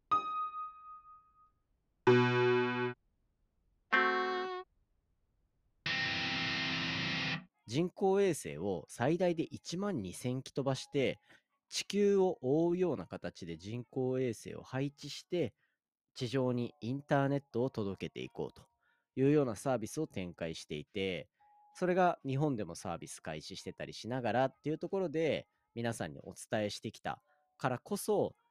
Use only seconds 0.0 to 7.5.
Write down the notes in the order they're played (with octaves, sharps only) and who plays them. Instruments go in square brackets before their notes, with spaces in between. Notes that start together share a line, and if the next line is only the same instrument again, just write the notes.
[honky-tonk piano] D#6
B2
[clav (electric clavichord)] A3 C4 [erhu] F#4
[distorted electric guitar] E3 C4